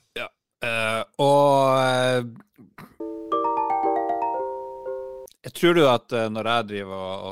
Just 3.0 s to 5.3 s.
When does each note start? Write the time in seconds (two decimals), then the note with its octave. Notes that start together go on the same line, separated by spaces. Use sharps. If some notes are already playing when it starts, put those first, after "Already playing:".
Already playing: E4 A4 D5
3.32 E4 G4 A#4 D5 D6
3.44 A#5
3.57 A5
3.70 G5
3.83 E4 G4 A#4 D5 G5
3.96 F5
4.09 F5
4.22 A#5
4.34 C5
4.39 G4
4.86 G4 C5